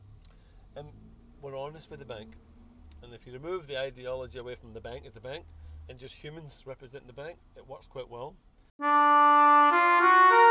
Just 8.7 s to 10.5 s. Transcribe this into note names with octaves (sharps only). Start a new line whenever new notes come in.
D4
F4
F#4
A#4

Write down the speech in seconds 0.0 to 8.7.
and we're honest with the bank. And if you remove the ideology away from the bank as the bank, and just humans representing the bank, it works quite well.